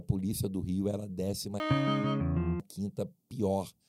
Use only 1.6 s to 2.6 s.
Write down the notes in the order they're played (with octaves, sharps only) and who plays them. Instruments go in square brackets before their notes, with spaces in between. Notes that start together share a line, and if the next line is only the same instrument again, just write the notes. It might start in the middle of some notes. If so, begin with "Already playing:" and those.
Already playing: [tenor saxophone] D#4
[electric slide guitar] C#3
G#3
C#3
E2
F3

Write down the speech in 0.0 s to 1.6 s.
polícia do Rio era a